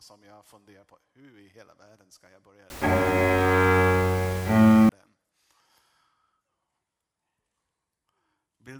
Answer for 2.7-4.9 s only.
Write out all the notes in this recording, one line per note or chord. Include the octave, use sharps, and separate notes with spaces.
F#2
A2